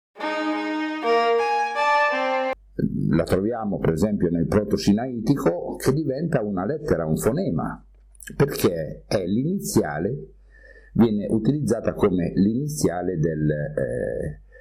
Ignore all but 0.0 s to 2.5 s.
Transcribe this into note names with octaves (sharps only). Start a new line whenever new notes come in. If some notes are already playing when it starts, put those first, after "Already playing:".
G#3 D#4
D#4
A#3 A#4
G#5
D5 A5
C4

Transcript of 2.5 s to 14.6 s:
la troviamo per esempio nel proto-sinaitico che diventa una lettera, un fonema, perché è l'iniziale, viene utilizzata come l'iniziale del, eh,